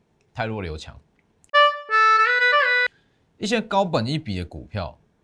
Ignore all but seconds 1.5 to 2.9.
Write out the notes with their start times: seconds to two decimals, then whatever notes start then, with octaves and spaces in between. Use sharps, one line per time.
1.54 D5
1.91 A4
2.18 A4
2.27 B4
2.40 B4
2.52 D5
2.64 B4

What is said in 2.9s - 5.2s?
一些高本一笔的股票，